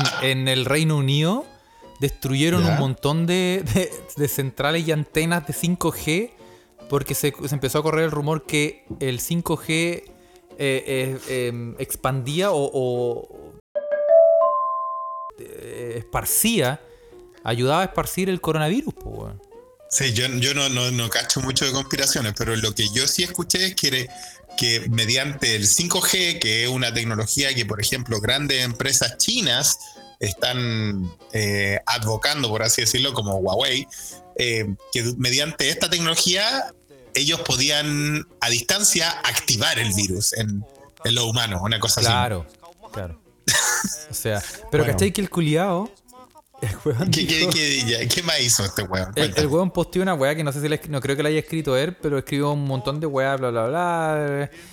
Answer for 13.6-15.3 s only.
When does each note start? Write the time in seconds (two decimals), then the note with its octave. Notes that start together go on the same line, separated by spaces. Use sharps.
13.75 D5
13.92 D5
14.09 E5
14.41 C6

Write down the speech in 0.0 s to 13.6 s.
en, el Reino Unido destruyeron un montón de, centrales y antenas de 5G porque se, empezó a correr el rumor que el 5G eh, eh, em, expandía o,